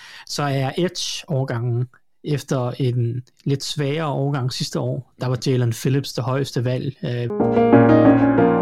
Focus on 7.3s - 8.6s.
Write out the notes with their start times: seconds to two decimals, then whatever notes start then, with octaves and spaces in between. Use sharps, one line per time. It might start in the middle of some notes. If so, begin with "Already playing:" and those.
Already playing: G#3
7.40 A#1 A#3
7.56 A#3
7.72 A#2 C#4
7.89 D#4
8.05 A#1 C#4
8.21 C#4
8.38 F3 A#3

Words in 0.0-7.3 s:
Så er Edge-overgangen efter en lidt sværere overgang sidste år, der var Jalen Phillips det højeste valg, øh,